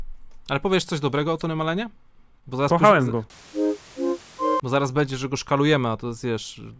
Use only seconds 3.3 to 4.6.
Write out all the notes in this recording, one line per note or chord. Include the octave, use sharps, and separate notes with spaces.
D#4 G#4 C5
C#4 F4 C5
D#4 A#4 C5 C#5 C6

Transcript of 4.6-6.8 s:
Bo zaraz będzie, że go szkalujemy, a to jest, wiesz...